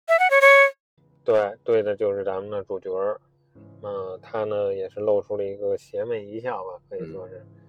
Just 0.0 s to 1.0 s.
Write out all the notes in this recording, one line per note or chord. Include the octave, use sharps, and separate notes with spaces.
E5
F#5
C#5
C#5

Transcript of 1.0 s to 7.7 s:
对对的就是咱们的主角儿，嗯、他呢也是露出了一个邪魅一笑吧，可以说是